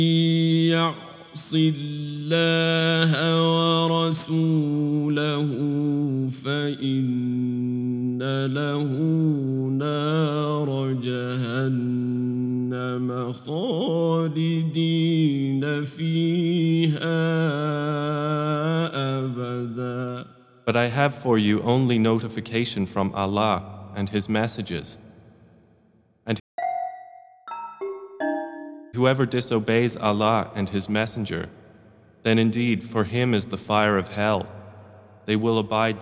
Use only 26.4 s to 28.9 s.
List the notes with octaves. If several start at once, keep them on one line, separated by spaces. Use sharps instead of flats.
F5 F#5
A#5 E6
G4
D4 E4 D#5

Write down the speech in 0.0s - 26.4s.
يعص الله ورسوله فإن له نار جهنم خالدين فيها أبدا But I have for you only notification from Allah and His messages. And